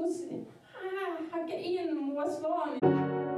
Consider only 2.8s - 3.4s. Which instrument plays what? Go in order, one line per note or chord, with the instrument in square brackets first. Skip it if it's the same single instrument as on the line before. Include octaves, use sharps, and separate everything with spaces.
[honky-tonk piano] D3 F#3 C#4 F#4 A#4